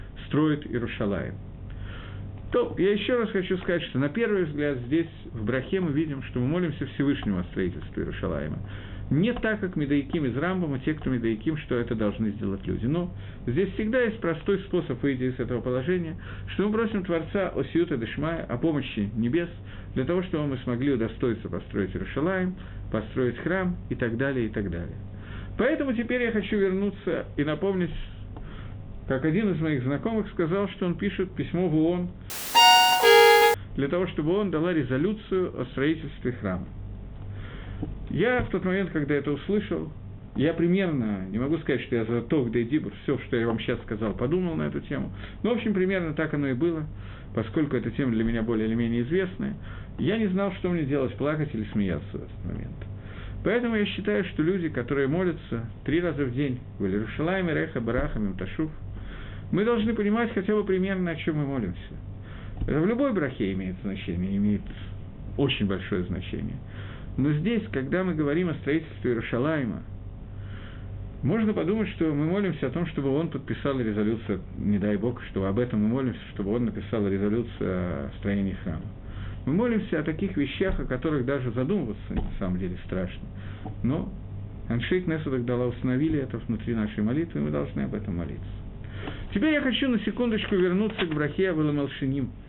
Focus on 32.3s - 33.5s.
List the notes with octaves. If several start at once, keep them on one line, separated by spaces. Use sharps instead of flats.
F#5 A#5
G#4 A#4